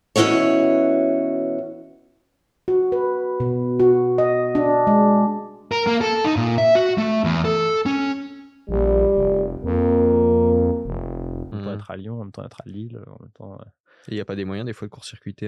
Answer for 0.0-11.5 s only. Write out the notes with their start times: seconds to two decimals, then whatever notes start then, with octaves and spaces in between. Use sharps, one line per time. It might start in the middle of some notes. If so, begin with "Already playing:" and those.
0.16 B2 E3 C#4 E4 F#4 C#5
2.68 F#4
2.92 B4
3.40 B2
3.80 F#4
4.18 D#5
4.55 D4
4.87 G#3
5.72 A#4
5.87 A#3
6.01 A4
6.24 D#4
6.36 A#2
6.58 E5
6.75 F#4
6.98 A3
7.24 E2
7.45 A4
7.86 C#4
8.69 A#1 G3
9.16 F1
9.64 F2 A#3
10.85 F1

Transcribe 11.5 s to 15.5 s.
même temps mmh. être à Lyon, en même temps être à Lille, en même temps. Il n'y a pas des moyens des fois de court-circuiter